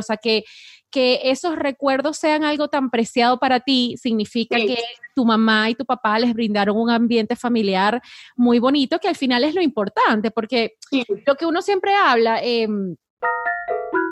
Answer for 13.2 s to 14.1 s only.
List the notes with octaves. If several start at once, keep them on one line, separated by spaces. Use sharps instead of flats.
B4 F5 A#5 D#6 F6 A#6
F5 F6 A6 A#6
G#4 A4 B4 E5 F5
E4 F#4 B5 F6 F#6 G#6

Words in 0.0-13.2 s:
o sea, que, que esos recuerdos sean algo tan preciado para ti, significa que tu mamá y tu papá les brindaron un ambiente familiar muy bonito, que al final es lo importante, porque sí. lo que uno siempre habla, eh,